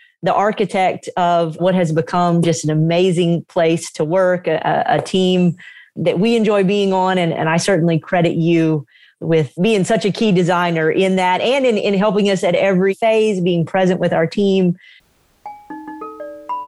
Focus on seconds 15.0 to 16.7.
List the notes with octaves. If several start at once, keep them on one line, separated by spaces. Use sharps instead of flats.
G#5
D#4
D#4
A4
D5
B5